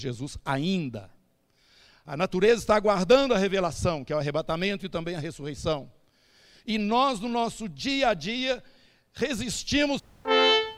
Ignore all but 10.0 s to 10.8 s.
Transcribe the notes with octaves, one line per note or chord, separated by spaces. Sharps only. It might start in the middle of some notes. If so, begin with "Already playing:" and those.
C4 F4 A4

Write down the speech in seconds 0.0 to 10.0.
Jesus ainda. A natureza está aguardando a revelação, que é o arrebatamento e também a ressurreição. E nós, no nosso dia a dia, resistimos